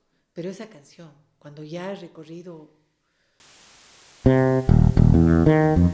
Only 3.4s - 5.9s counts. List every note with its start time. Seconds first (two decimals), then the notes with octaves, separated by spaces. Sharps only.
4.26 C3
4.69 D#1
4.97 D#1
5.14 E2
5.46 D#3
5.76 F2